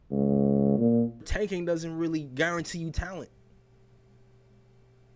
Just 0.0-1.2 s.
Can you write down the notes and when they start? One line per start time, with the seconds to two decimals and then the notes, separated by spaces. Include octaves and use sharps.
0.12 C#2
0.79 A#2